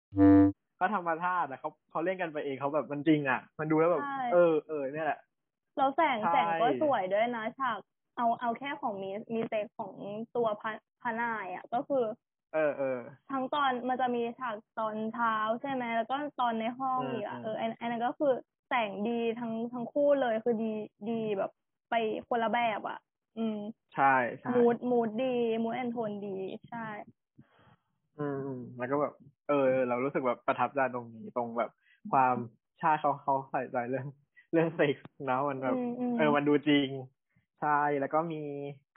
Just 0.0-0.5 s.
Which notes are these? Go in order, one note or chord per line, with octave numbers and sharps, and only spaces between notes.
G2